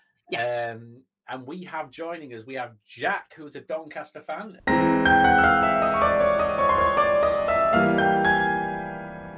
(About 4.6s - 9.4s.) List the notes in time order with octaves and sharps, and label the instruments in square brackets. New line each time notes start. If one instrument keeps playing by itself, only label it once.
[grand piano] E3 G#3 C4 A#5 A#6
G5 G6
F#5 F#6
E6
F5 F6
E5 E6
D#5 D#6
C#6
D5 D6
C#5 C#6
D#5 D#6
C#5 C#6
C6
C#5 C#6
D5 D6
D#5 D#6
E5 E6
E3 G3 A#3 F5 F6
G5 G6
G#5 G#6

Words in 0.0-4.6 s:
Yes. Um, and we have joining us, we have Jack, who's a Doncaster fan.